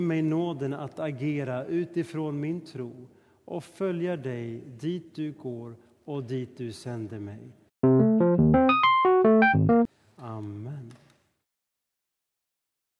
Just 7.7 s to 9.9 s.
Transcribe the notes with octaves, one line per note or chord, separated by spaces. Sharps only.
C3
A3
F3
D#2
C4
D#6
C6
F#4
A3
G5
G#1
A#3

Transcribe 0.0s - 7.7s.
mig nåden att agera utifrån min tro och följa dig dit du går och dit du sänder mig.